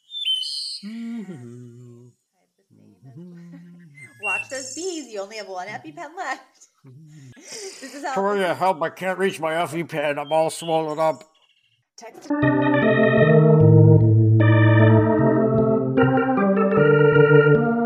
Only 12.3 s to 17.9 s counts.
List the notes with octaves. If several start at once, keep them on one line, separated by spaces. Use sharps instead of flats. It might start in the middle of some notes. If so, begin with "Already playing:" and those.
Already playing: D4
C3 D#5
D#5
D5
A3 D#5
D#3
A2
A2
D#4 D5
A3
C3
C3
C4 A#4
A#4
G3 G4
A4
A4
D3 A#4
D3
A#3